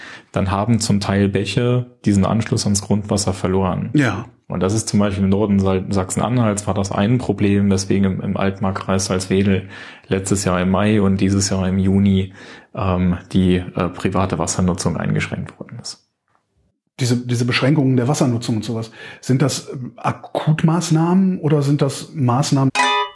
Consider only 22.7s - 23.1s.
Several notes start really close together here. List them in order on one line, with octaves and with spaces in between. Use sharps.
G#4 B5 D5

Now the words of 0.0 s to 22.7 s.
dann haben zum Teil Bäche diesen Anschluss ans Grundwasser verloren. Ja. Und das ist zum Beispiel im Norden Sa- Sachsen-Anhalts war das ein Problem, weswegen im, im Altmarkkreis Salzwedel letztes Jahr im Mai und dieses Jahr im Juni ähm, die äh, private Wassernutzung eingeschränkt worden ist. Diese, diese Beschränkungen der Wassernutzung und sowas, sind das ähm, Akutmaßnahmen oder sind das Maßnahmen,